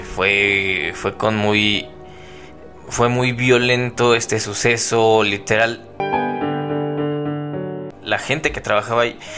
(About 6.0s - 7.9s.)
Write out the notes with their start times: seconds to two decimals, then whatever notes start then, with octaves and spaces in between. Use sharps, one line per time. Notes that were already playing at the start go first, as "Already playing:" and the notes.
Already playing: D3 G3 G5
6.13 B3 G#5
6.41 D3
6.70 D3
6.97 D3
7.25 D3
7.53 F#3